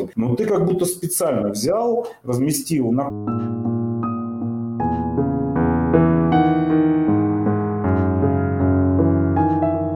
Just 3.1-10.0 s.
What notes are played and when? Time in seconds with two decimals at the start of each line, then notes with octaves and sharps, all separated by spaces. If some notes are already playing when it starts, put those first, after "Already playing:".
Already playing: G#2
3.27 A#2 E6
3.65 A#2
4.03 A#2 D#6
4.42 A#2
4.80 E2 G#5
5.17 C#3
5.56 E2
5.94 E3
6.32 D#3 F#5
6.70 D#3
7.08 G#2
7.46 G#2
7.84 F#2
8.22 C#3
8.60 F#2
8.99 E3
9.36 D#3 G#5
9.62 E5
9.74 D#3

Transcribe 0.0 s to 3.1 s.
этим. Но ты как будто специально взял, разместил на